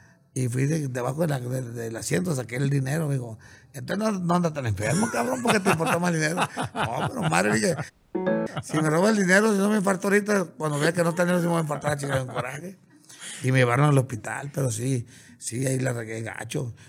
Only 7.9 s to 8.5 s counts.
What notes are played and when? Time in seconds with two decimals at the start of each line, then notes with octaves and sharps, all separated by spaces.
8.15 F#3
8.26 E3 A3 C#5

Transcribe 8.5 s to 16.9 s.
si me roba el dinero, si no me infarto ahorita, cuando vea que no está dinero, si me voy a infartar en coraje. Y me llevaron al hospital, pero sí, sí, ahí la regué gacho.